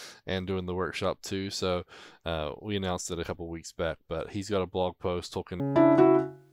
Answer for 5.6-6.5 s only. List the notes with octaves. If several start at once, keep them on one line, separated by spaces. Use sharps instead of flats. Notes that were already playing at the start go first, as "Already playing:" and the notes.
Already playing: C#3
D4 E4
E4 F#4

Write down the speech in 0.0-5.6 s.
and doing the workshop too. So uh, we announced it a couple weeks back, but he's got a blog post talking